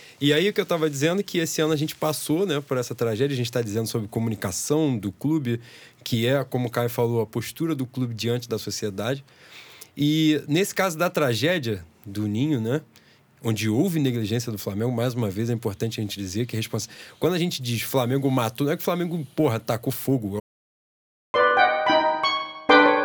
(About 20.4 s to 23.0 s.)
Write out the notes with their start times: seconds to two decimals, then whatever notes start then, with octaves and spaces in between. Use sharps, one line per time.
21.34 B4 D5 C6
21.57 D#5 F#5 G5
21.86 D#4 G5 B5
22.24 C#6
22.69 D4 A4 B4 G5 C6 D6
22.86 C#5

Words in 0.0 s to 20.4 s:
E aí o que eu tava dizendo é que esse ano a gente passou, né, por essa tragédia, a gente está dizendo sobre comunicação do clube, que é, como o Caio falou, a postura do clube diante da sociedade. E nesse caso da tragédia do Ninho, né, onde houve negligência do Flamengo, mais uma vez é importante a gente dizer que a responsa... quando a gente diz Flamengo matou, não é que o Flamengo, porra, tacou fogo, é